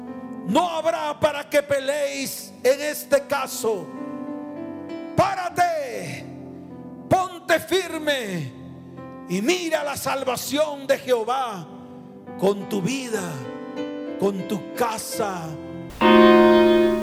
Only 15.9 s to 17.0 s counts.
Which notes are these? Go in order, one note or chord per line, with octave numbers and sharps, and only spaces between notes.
A3 D#4 F4 F#4 C5 A#5